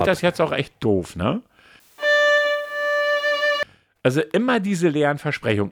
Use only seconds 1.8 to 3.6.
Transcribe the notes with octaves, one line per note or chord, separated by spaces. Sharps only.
D5
D5